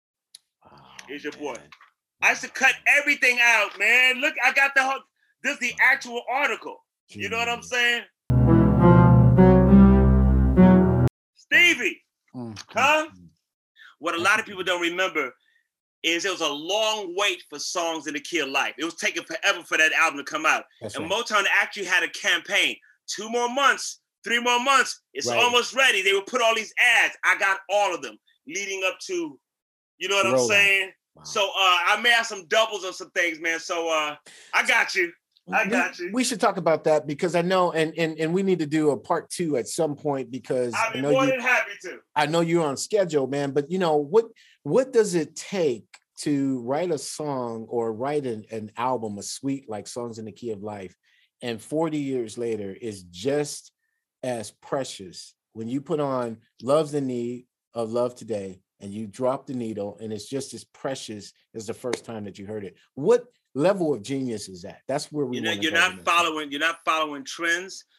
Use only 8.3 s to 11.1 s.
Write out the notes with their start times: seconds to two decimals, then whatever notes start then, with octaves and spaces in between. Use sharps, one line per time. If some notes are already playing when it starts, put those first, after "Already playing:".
Already playing: C#2 B2
8.48 E3
8.79 F3
9.38 C2 C3 F#3
9.68 G3
10.58 E2 B2 F#3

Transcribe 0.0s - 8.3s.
Oh, Here's your boy. I used to cut everything out, man. Look, I got the whole, this is the actual article. Jeez. You know what I'm saying?